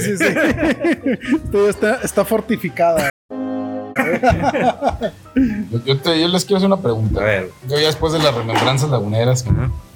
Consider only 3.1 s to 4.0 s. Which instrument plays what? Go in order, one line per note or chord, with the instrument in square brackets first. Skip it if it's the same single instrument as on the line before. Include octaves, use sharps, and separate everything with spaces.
[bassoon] G#2 [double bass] C4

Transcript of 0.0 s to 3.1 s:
Sí, güey. sí, sí. Está, está fortificada.